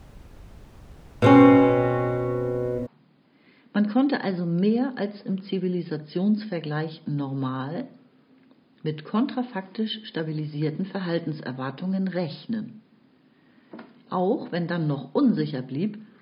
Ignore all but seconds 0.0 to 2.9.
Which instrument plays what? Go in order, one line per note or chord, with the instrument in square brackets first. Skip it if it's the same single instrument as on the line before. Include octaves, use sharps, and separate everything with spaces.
[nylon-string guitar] B2 C4 C#4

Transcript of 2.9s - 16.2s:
Man konnte also mehr als im Zivilisationsvergleich normal mit kontrafaktisch stabilisierten Verhaltenserwartungen rechnen. Auch wenn dann noch unsicher blieb,